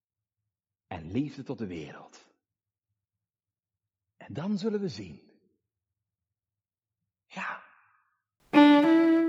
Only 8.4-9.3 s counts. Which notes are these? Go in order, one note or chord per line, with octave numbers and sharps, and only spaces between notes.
D4
E4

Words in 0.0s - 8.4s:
En liefde tot de wereld. En dan zullen we zien. Ja,